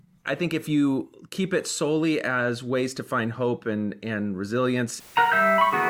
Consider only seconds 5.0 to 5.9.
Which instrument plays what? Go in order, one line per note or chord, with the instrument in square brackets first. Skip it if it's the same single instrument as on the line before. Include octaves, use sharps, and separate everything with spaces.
[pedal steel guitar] A#4 F#5 A#5
G3 E5 E6 G6
B5 C#6
E3 A#3 B3 F#4 G#4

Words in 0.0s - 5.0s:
i think if you keep it solely as ways to find hope and and resilience